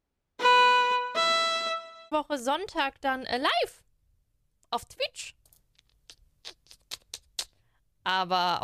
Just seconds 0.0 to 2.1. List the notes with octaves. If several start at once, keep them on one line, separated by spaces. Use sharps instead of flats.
B4
E5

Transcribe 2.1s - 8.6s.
Woche Sonntag dann äh, live. Auf Twitch. Aber